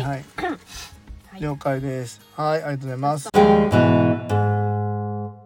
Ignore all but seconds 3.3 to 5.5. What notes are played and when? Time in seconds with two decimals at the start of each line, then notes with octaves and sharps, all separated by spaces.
3.34 D#2 F3 G3 G#3 G#4 G5
3.71 G#2 B2 E3
4.29 G#2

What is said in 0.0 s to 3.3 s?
はい、はい。了解です。はいありがとうございます。